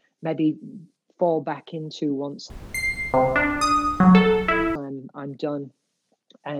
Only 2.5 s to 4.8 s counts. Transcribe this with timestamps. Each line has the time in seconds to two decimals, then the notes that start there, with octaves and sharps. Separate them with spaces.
2.74 C7
3.14 C3
3.36 D4
3.61 D#6
4.00 F#3
4.15 A4
4.48 E4